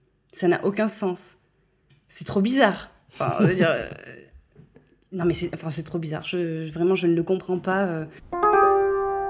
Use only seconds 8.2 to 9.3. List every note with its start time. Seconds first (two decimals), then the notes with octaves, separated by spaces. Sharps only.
8.32 F4
8.43 G#4
8.53 G4
8.63 D5